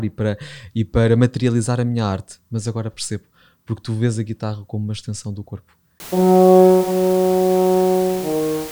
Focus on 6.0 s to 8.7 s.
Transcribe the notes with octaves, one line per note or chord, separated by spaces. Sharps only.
F#3
F#3
D#3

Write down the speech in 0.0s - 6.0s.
e para, e para materializar a minha arte, mas agora percebo, porque tu vês a guitarra como uma extensão do corpo.